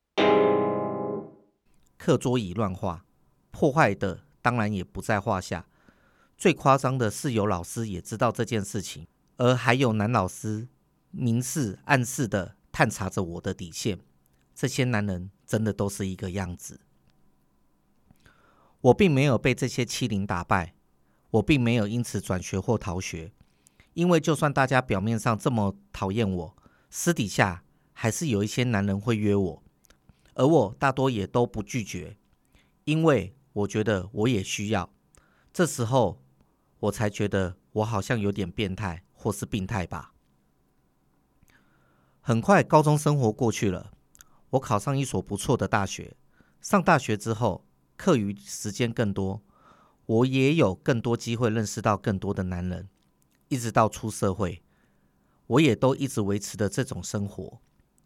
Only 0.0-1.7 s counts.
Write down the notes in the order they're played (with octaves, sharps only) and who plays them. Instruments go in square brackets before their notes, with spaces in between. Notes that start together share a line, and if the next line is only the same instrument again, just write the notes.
[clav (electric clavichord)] G#2 C3 E3 G3 G#3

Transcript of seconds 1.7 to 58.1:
课桌椅乱画，破坏的当然也不在话下。最夸张的是，有老师也知道这件事情，而还有男老师明示暗示的探查着我的底线。这些男人真的都是一个样子。我并没有被这些欺凌打败。我并没有因此转学或逃学，因为就算大家表面上这么讨厌我，私底下还是有一些男人会约我，而我大多也都不拒绝，因为我觉得我也需要。这时候我才觉得我好像有点变态或是病态吧。很快高中生活过去了，我考上一所不错的大学。上大学之后，课余时间更多。我也有更多机会认识到更多的男人，一直到出社会，我也都一直维持着这种生活。